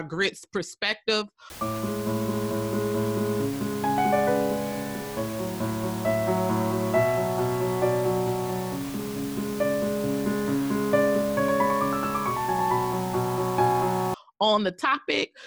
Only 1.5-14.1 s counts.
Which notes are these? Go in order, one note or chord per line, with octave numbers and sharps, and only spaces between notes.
A2 D6
G#3
A2
G#3
A2
G#3
A2
G#3
C#3
G#3
C#3 G#5
F#5
G#3
D5
C#3 B4
G#3
C#3
G#3
A2 C#5
F#3
A2
F#3
A2 E5
F#3
A2
F#3
B2 E5
F#3
B2
F#3
B2 D5
F#3
B2
F#3
C#3
G#3
C#3
G#3
C#3 D5
G#3
C#3
G#3
C#3
G#3
C#3 D5
G#3
C#3 C#5
C#5
G#3 B5
C#6
C#3 D6
E6
G#3 E6
D6
B2 C#6
A5
F#3 G#5
A5
B2 B5
F#3
B2
F#3
B2 G#5
F#3